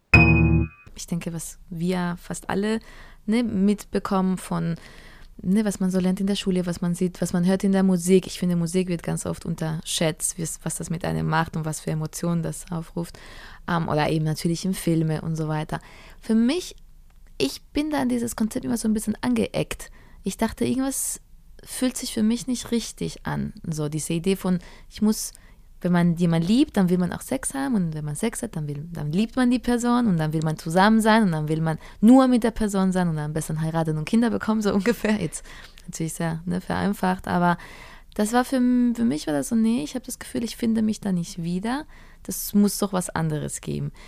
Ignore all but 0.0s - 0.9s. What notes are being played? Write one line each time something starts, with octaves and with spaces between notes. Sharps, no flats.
D#2 A#2 E3 D#7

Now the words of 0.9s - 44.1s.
ich denke, was wir fast alle ne, mitbekommen von ne, was man so lernt in der Schule, was man sieht, was man hört in der Musik. Ich finde, Musik wird ganz oft unterschätzt, was das mit einem macht und was für Emotionen das aufruft. Ähm, oder eben natürlich in Filme und so weiter. Für mich, ich bin da an dieses Konzept immer so ein bisschen angeeckt. Ich dachte, irgendwas fühlt sich für mich nicht richtig an. So diese Idee von, ich muss wenn man jemanden liebt, dann will man auch Sex haben und wenn man Sex hat, dann, will, dann liebt man die Person und dann will man zusammen sein und dann will man nur mit der Person sein und dann am besten heiraten und Kinder bekommen, so ungefähr. Jetzt natürlich sehr ne, vereinfacht, aber das war für, für mich war das so, nee, ich habe das Gefühl, ich finde mich da nicht wieder. Das muss doch was anderes geben.